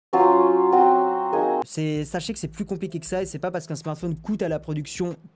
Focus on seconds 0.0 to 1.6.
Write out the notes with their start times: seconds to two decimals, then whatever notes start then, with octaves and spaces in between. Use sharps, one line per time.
0.13 F#3 C#4 F4 C5
0.72 F#3 C4 F#4
1.32 A#3 D#4 G#4